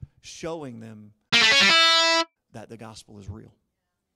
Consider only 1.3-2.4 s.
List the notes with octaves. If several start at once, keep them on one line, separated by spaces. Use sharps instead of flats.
A#3
A3
C#4
G3
E4